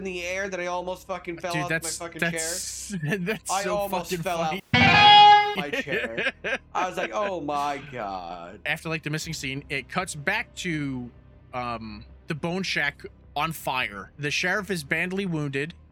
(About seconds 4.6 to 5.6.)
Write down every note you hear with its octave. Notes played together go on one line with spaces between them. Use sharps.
B3
G4
F4
G#4